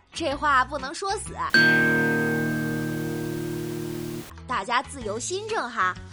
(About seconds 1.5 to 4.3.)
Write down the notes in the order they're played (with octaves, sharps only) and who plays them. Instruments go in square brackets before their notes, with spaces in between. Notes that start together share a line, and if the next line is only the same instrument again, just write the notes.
[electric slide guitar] A#2 D#3 [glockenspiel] G6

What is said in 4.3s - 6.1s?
大家自由心证哈。